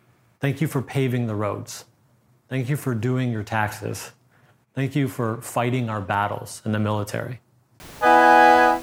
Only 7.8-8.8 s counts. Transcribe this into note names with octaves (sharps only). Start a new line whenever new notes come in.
B3 E4 B4 D#5 G#5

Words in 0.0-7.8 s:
Thank you for paving the roads. Thank you for doing your taxes. Thank you for fighting our battles in the military.